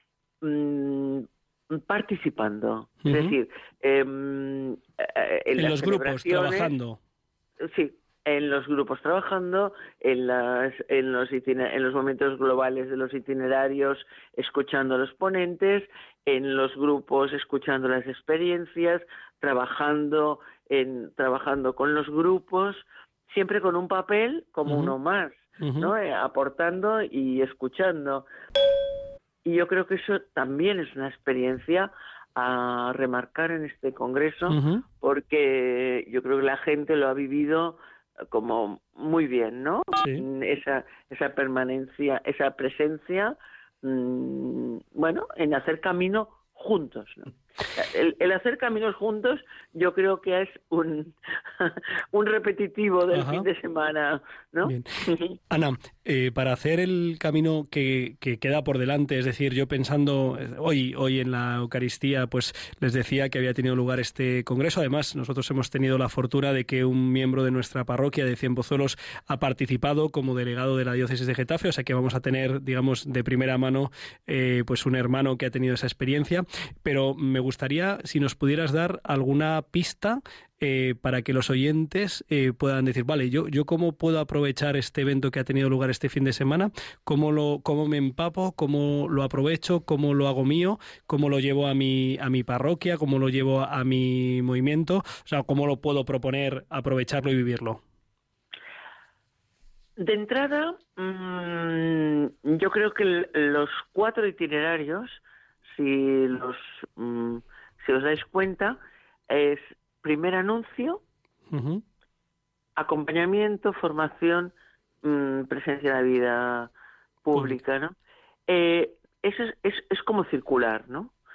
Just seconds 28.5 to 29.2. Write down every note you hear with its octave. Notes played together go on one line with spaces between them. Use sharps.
C#5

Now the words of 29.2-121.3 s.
Y yo creo que eso también es una experiencia a remarcar en este congreso, porque yo creo que la gente lo ha vivido como muy bien, ¿no? Esa, esa permanencia, esa presencia, mm, bueno, en hacer camino juntos, ¿no? El, hacer caminos juntos yo creo que es un, un repetitivo del fin de semana, ¿no? Ana, eh, para hacer el camino que, que, queda por delante, es decir, yo pensando eh, hoy, hoy en la Eucaristía, pues les decía que había tenido lugar este congreso. Además, nosotros hemos tenido la fortuna de que un miembro de nuestra parroquia de Cienpozuelos ha participado como delegado de la diócesis de Getafe, o sea que vamos a tener, digamos, de primera mano, eh, pues un hermano que ha tenido esa experiencia. Pero me gustaría si nos pudieras dar alguna pista eh, para que los oyentes eh, puedan decir, vale, yo, yo cómo puedo aprovechar este evento que ha tenido lugar este fin de semana, cómo, lo, cómo me empapo, cómo lo aprovecho, cómo lo hago mío, cómo lo llevo a mi, a mi parroquia, cómo lo llevo a mi movimiento, o sea, cómo lo puedo proponer, aprovecharlo y vivirlo. De entrada, mm, yo creo que los cuatro itinerarios si los mm, si os dais cuenta es primer anuncio acompañamiento formación mm, presencia en la vida pública no eh, eso es, es, como circular no